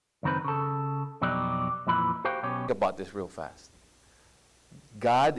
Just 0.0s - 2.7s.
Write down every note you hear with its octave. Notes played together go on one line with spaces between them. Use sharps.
C#2 F#2 D#3 C4 B4
C#3 A4
F2 B2 F#3 D#4 G4 D5
F2 A#2 E3 B5
F#4 G4 C5 F5 G5
B1 B2 C#4 G4 C#5